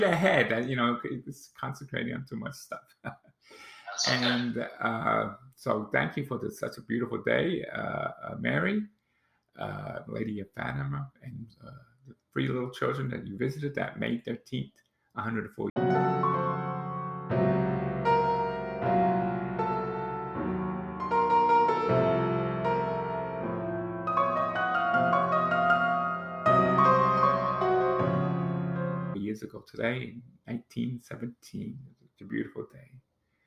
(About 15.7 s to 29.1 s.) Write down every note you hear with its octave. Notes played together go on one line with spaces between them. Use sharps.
F2 C#3 F#3 F#4 F#5
F#5
A4 A5
C#6
C5 C6
C#2 C3 F#3
A#4 A#5
C2 A#2 F#3 F4 F5
A4 A5
D#2 D#3 F#3
C6
A#4 A#5
A#4 A#5
A#4 A#5
A4 A5
C2 C3 F3
A#4 A#5
A2 F3
D#6
C#5 C#6
D#5 D#6
F#5 F#6
F5 F6
F2 C3 F3 F5 F6
C#5 C#6
D#5 D#6
F5 F6
F5 F6
C2 C3 F#3 D#5 D#6
C#6
C5 C6
C6
C#5 C#6
F#4 F#5
C5
F2 C#3 F3 C#5
C5